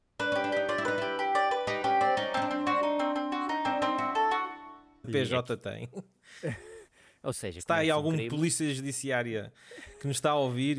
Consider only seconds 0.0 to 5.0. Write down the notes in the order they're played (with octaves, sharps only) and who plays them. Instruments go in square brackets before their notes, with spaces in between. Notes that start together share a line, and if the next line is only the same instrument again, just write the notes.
[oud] D4 [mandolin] B4
[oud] C#4 [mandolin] G4
[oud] D4
[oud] D#4 [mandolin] G4
[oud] F4 [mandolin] D5
[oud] E4
[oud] D#4 [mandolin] B4
[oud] E4 [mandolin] G4
[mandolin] G4
D5
B4
[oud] D#4 [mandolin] G4
[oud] C#4 [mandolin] G4
[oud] C4 [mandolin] D5
[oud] C#4 [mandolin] D#4
[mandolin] C4 [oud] C#4
[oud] D4
[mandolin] C4
[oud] D4 [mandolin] F#4
[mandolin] D#4
C4
C4
F#4
D#4
[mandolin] C4 [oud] D4
[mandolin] C4 [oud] D#4
[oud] E4 [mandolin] F#4
[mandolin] A4
F#4